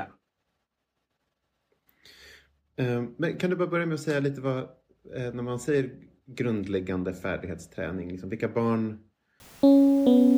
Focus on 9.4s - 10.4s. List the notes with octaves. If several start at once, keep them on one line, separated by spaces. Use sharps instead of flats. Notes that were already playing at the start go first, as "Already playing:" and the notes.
C#4
B3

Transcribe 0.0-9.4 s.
Ja. Eh, men kan du bara börja med att säga lite vad, eh, när man säger grundläggande färdighetsträning, liksom, vilka barn